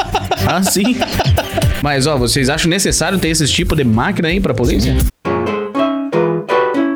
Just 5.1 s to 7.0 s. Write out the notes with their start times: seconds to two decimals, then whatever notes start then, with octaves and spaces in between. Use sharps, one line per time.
5.25 F#2 A#2 F3 G#3 A#3 C#4
5.46 G#3 A4 C5
5.75 C#4 D#4 E5
6.12 E3 G#3 F4 A#4 B4
6.49 F#4 G4 A4 B4 D5 D#5
6.74 C#4 E4